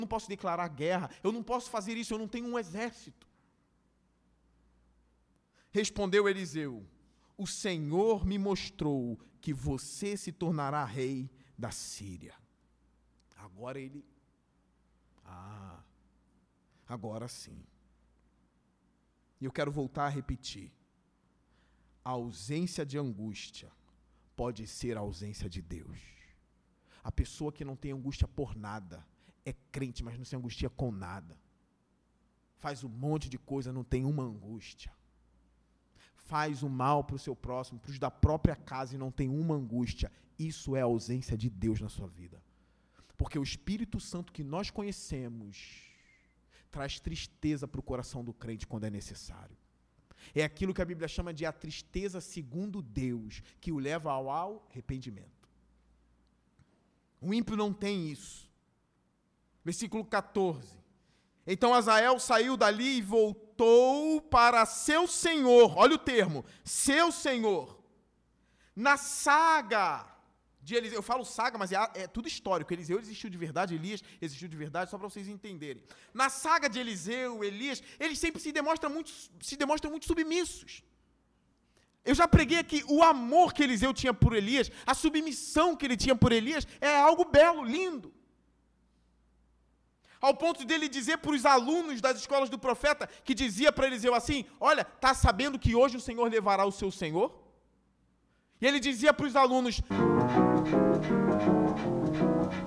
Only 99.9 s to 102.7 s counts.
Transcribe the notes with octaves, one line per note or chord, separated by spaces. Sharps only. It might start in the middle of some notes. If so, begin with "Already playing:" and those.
Already playing: G2
D3 F3 A#3
B2
F#3 B3 D#4 F#4
D#3
G3 C4 E4 G#4
D#3
G3 A#3
G#2
D#3 F#3 A3
D2
C3 F3
D#3
F#3 B3 E4
F#2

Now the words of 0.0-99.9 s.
não posso declarar guerra, eu não posso fazer isso, eu não tenho um exército. Respondeu Eliseu: O Senhor me mostrou que você se tornará rei da Síria. Agora ele. Ah, agora sim. E eu quero voltar a repetir. A ausência de angústia pode ser a ausência de Deus. A pessoa que não tem angústia por nada é crente, mas não se angustia com nada. Faz um monte de coisa, não tem uma angústia. Faz o mal para o seu próximo, para os da própria casa e não tem uma angústia. Isso é a ausência de Deus na sua vida. Porque o Espírito Santo que nós conhecemos traz tristeza para o coração do crente quando é necessário. É aquilo que a Bíblia chama de a tristeza segundo Deus, que o leva ao arrependimento. O ímpio não tem isso. Versículo 14. Então Azael saiu dali e voltou para seu senhor. Olha o termo, seu senhor. Na saga de Eliseu, eu falo saga, mas é, é, tudo histórico. Eliseu existiu de verdade, Elias existiu de verdade, só para vocês entenderem. Na saga de Eliseu, Elias, eles sempre se demonstram muito, se demonstram muito submissos. Eu já preguei aqui, o amor que Eliseu tinha por Elias, a submissão que ele tinha por Elias, é algo belo, lindo. Ao ponto dele dizer para os alunos das escolas do profeta, que dizia para Eliseu assim: Olha, está sabendo que hoje o Senhor levará o seu Senhor? E ele dizia para os alunos: